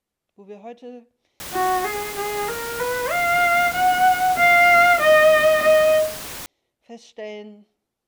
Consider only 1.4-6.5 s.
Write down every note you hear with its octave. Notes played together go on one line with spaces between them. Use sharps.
F#4
G#4
G#4
A#4
B4
F5
F#5
F5
D#5
D#5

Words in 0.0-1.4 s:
Wo wir heute